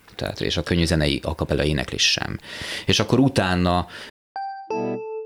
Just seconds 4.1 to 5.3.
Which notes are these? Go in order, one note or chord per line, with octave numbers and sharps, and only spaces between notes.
G5
B2 G3 B3 E4 A4